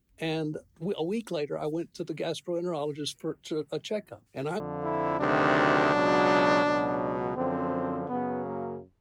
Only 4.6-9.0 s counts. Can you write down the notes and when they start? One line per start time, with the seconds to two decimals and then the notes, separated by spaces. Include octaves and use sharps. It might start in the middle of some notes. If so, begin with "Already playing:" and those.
Already playing: F2 D3 F3
4.84 E4
5.19 D2 C3 D#3 F#3 D4
5.92 C#2 B2 F#3
6.65 C#2 B2 F#3
7.36 F#2 D3 F3 C4
8.09 F#2 C#3 F#3 B3
8.45 A#3